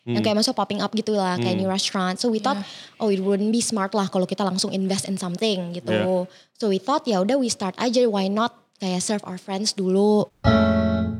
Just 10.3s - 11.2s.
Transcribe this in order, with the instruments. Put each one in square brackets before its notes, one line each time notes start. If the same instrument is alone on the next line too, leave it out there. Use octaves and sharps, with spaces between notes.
[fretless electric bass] F2 A2 G#3 [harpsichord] A3 C#4